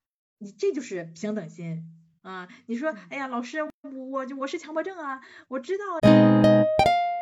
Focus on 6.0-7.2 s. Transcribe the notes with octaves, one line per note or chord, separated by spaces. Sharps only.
B2 G#3 C4 D#4 D#5
D#5
G5
F5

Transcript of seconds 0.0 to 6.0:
你这就是平等心啊。你说，哎呀，老师，我我我是强迫症啊，我知道，